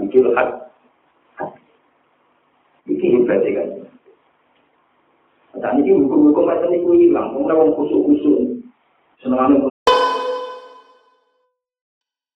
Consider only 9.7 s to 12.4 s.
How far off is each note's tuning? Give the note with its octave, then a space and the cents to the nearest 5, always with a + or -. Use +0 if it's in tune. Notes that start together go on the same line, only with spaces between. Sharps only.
B4 +25